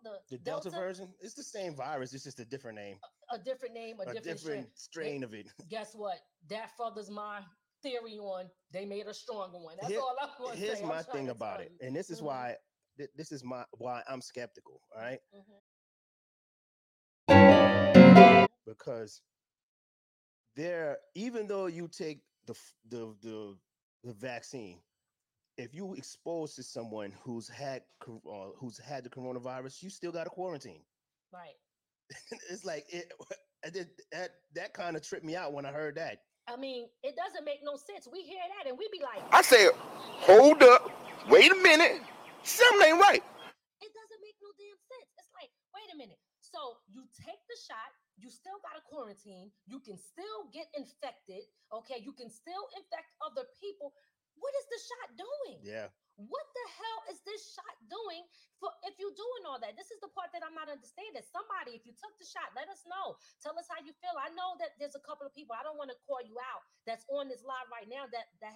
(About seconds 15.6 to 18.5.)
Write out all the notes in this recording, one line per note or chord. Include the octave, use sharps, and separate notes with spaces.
G2 C#4 E4 C#5 G5 A5
D5 D#5
C#3 F#3 A#3 C4
G4 A4 B4 E5 F5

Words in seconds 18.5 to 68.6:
because there, even though you take the the the the vaccine, if you expose to someone who's had uh, who's had the coronavirus, you still got to quarantine. Right. it's like it. I did that. That kind of tripped me out when I heard that. I mean, it doesn't make no sense. We hear that and we be like, I said, hold up, wait a minute, something ain't right. it doesn't make no damn sense. It's like, wait a minute. So you take the shot, you still got to quarantine, you can still get infected. Okay, you can still infect other people. What is the shot doing? Yeah, What the hell is this shot doing for if you're doing all that? This is the part that I'm not understanding. Somebody, if you took the shot, let us know. Tell us how you feel. I know that there's a couple of people. I don't want to call you out that's on this live right now that that